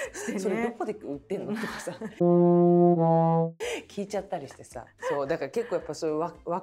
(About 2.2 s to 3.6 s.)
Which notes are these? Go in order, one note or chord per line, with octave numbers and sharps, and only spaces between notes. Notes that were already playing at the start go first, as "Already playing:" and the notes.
Already playing: F3
E3